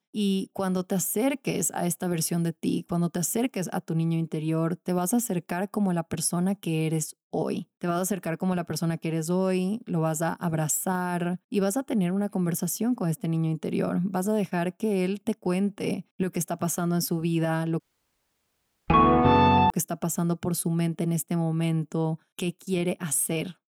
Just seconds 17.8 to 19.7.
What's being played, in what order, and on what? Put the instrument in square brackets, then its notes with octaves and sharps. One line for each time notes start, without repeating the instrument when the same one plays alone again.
[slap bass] D2 E3 [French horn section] D3 A3 B3 [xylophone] G#5 C#6
[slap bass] F#2 C#3 F#3 [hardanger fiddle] A5